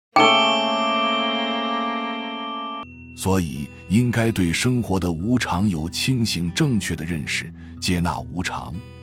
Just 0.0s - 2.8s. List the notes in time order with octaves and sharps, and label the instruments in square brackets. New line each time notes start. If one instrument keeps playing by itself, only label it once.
[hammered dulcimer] C#3 A3 [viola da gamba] A#3 C4 [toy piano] G5 [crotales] D6 D7 G7